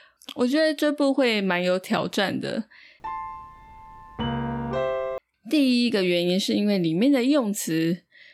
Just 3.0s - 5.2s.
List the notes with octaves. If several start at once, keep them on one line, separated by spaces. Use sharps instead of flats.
A5 C6
C#2 A#3 F#7
G4 C5 E5